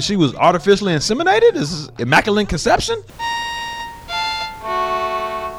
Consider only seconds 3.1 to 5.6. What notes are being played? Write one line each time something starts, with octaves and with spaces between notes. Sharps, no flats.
A#5
F5 A5
A3 F#4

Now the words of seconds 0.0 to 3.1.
She was artificially inseminated. This is immaculate conception.